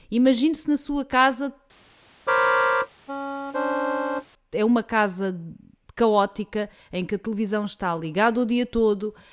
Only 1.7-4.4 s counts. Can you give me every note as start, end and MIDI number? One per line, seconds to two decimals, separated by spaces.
2.27 2.81 70
2.27 2.81 72
2.27 2.81 73
2.27 2.81 83
2.27 2.81 86
3.08 3.50 61
3.54 4.18 61
3.54 4.18 62
3.54 4.18 72